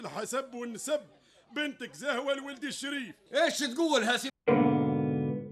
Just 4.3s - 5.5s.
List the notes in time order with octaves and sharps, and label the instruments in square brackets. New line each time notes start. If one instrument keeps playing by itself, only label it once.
[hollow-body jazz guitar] G#2 B2 D3 A#3 B3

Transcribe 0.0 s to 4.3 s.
الحسب والنسب بنتك زهوة لولدي الشريف. إيش تقول هاسي